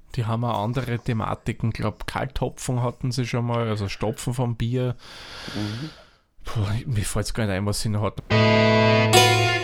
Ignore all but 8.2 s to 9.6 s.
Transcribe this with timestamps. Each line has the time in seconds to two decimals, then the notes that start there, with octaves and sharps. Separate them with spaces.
8.31 A2 A3 B4 D#5
9.13 F4 F#4 B4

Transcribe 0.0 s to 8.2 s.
Die haben auch andere Thematiken, ich glaube Kalthopfen hatten sie schon mal, also Stopfen vom Bier. Mhm. Puh, mir fällt es gar nicht ein, was sie noch hatten.